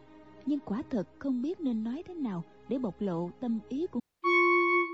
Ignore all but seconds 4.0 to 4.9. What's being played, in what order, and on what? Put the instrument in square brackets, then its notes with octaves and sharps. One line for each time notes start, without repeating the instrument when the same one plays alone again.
[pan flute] F4 [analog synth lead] C#6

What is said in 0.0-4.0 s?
Nhưng quả thật không biết nên nói thế nào để bộc lộ tâm ý của